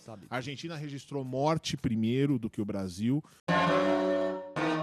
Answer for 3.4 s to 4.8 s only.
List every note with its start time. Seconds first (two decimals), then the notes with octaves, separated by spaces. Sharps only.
3.48 F2 F3
3.67 F#2 F#3
4.56 D#2 D#3